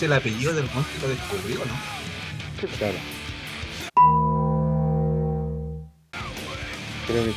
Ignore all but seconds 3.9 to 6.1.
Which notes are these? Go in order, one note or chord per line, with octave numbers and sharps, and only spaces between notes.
D2 D#3 B5